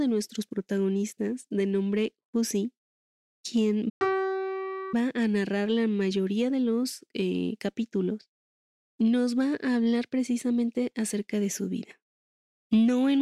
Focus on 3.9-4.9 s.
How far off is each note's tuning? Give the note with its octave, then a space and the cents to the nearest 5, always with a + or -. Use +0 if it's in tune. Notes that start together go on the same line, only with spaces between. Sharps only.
G4 -45